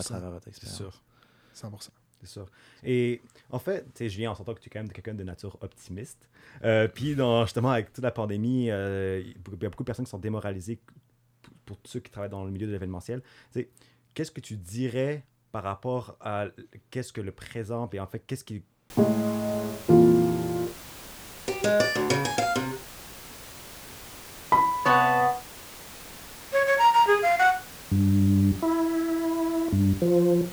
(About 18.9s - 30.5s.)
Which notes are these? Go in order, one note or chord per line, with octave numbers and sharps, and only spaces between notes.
A2 G#3
F2 A#2 E3 G3 A#3 F4
G4
G#3
D5
D2
C#3
G#5
F5
C3
B5
C3 B3 B4 C#5 F#5 A5 D#6
C#5
C#5
A#5
A#5
G#4
F5
F#5
G2
E4
G2
F3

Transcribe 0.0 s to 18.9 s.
travers votre expérience. 100%. C'est sûr. Et en fait, tu sais, Julien, on s'entend que tu es quand même quelqu'un de nature optimiste. Euh, puis, justement, avec toute la pandémie, euh, il y a beaucoup de personnes qui sont démoralisées pour, ceux qui travaillent dans le milieu de l'événementiel. Qu'est-ce que tu dirais par rapport à qu'est-ce que le présent, et en fait, qu'est-ce qui.